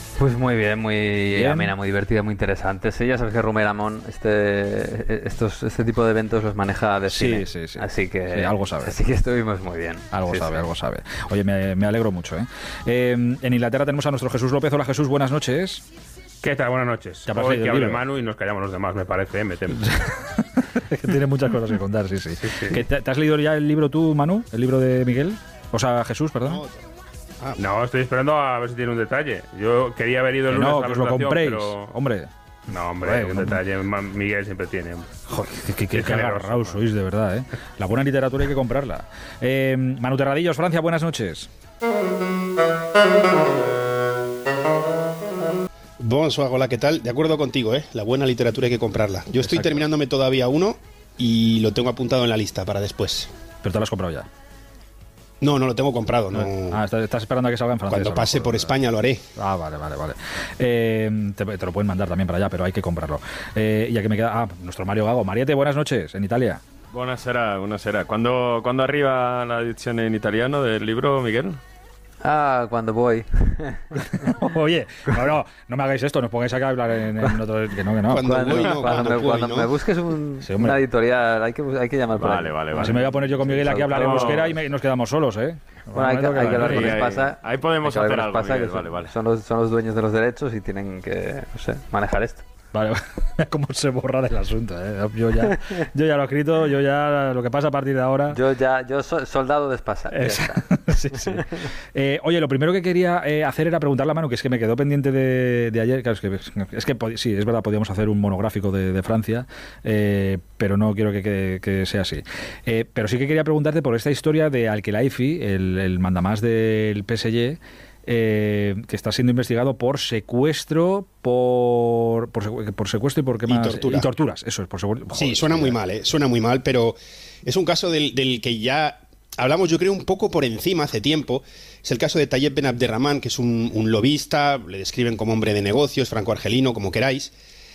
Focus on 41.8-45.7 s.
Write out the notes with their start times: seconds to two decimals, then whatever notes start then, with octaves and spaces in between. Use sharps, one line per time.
41.82 A#3
41.92 G#3
42.02 F#3
42.20 F#3
42.58 E3
42.95 G#3
43.04 F#3
43.14 G#3
43.24 F#3
43.33 D#3
43.45 C#3
43.58 B2
44.46 C#3
44.57 C#3
44.65 D#3
44.83 E3
45.21 G#3
45.31 F#3
45.41 E3
45.51 F#3